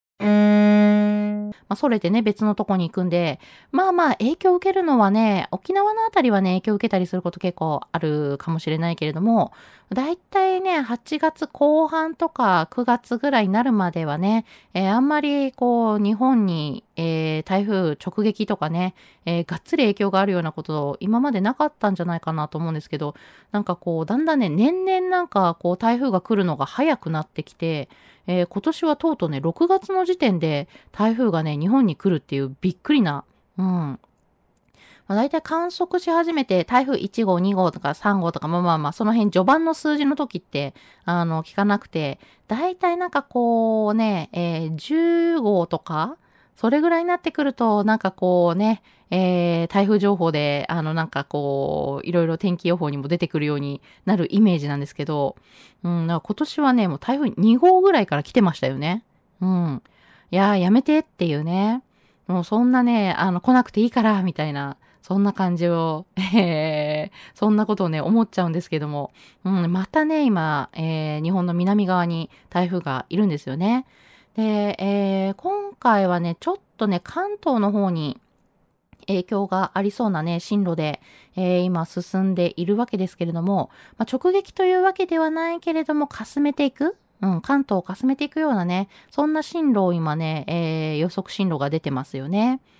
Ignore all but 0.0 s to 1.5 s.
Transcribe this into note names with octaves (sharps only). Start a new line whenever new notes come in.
G#3